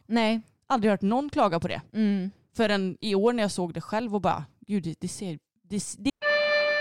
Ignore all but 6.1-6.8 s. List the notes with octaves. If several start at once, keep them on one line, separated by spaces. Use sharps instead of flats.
D5